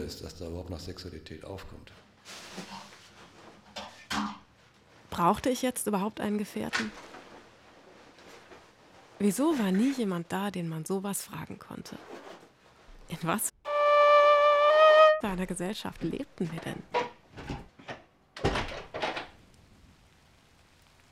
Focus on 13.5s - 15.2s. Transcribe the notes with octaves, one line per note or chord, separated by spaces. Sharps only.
D5
D#5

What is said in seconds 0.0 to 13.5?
ist, dass da überhaupt noch Sexualität aufkommt. Brauchte ich jetzt überhaupt einen Gefährten? Wieso war nie jemand da, den man sowas fragen konnte? In was